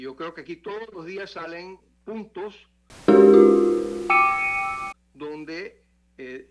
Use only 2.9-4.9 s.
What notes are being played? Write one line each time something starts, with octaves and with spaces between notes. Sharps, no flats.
G#3 C#4 D#4 F#4 G4 A#4
F4 F#4
G5 D6 E6 C#7 D#7